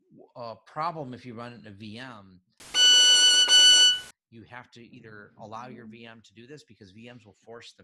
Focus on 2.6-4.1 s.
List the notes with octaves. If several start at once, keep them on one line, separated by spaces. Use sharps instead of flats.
F#6
F#6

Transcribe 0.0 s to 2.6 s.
a problem if you run it in a VM.